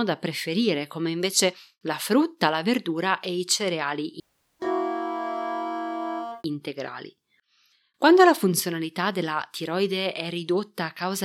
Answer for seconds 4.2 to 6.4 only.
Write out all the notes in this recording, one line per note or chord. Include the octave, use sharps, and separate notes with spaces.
A#3 E4 F#4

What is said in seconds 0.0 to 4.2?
da preferire, come invece la frutta, la verdura e i cereali